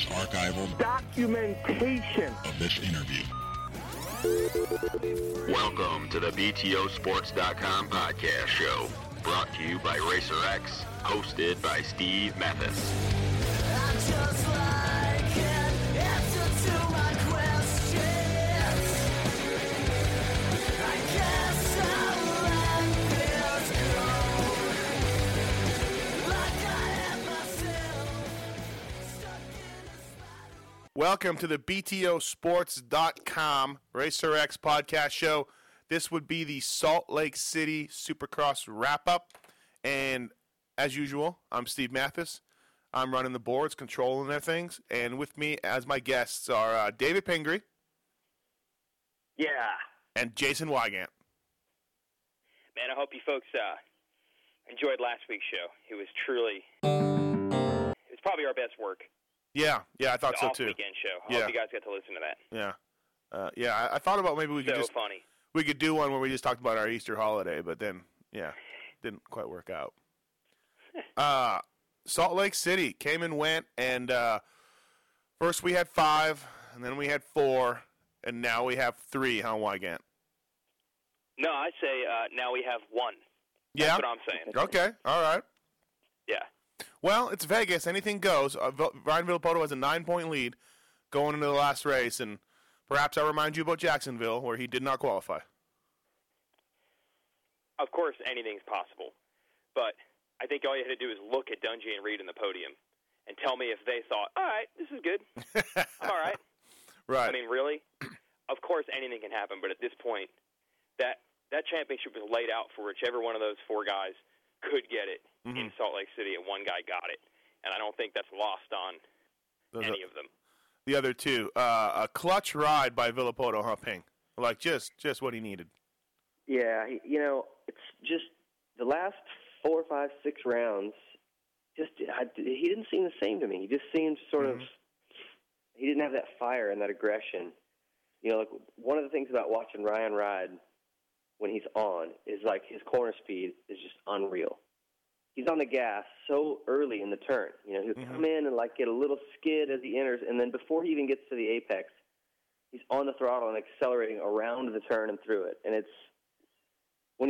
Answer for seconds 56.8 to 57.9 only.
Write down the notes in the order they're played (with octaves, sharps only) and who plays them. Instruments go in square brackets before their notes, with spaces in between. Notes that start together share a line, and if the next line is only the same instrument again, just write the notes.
[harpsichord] D3 [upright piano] G3
[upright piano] G2
G2
G2
[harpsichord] C3 [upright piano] A#3
[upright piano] F1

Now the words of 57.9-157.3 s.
it was probably our best work. Yeah, yeah, I thought so too. weekend show. I Yeah. hope you guys got to listen to that. Yeah. Uh, yeah, I, I thought about maybe we could So just funny. we could do one where we just talked about our Easter holiday, but then yeah, didn't quite work out. Uh, Salt Lake City came and went, and uh, first we had five, and then we had four, and now we have three. How Huh, Weigandt? No, I say uh, now we have one. Yeah. That's what I'm saying. Okay. All right. Yeah. Well, it's Vegas. Anything goes. Uh, Ryan Villopoto has a nine-point lead going into the last race, and perhaps I'll remind you about Jacksonville, where he did not qualify. Of course, anything's possible. But I think all you had to do is look at Dungey and Reed in the podium and tell me if they thought, all right, this is good. I'm all right. Right. I mean, really? Of course, anything can happen, but at this point, that that championship was laid out for whichever one of those four guys could get it Mm-hmm. in Salt Lake City, and one guy got it. And I don't think that's lost on Those any are- of them. the other two. Uh, a clutch ride by Villopoto, huh, Ping? Like just just what he needed. Yeah, he- you know, it's just the last four, five, six rounds. Just I, he didn't seem the same to me. He just seemed sort of. He didn't have that fire and that aggression. You know, like one of the things about watching Ryan ride when he's on is like his corner speed is just unreal. He's on the gas so early in the turn. You know, he'll mm-hmm. come in and like get a little skid as he enters, and then before he even gets to the apex, he's on the throttle and accelerating around the turn and through it. And it's when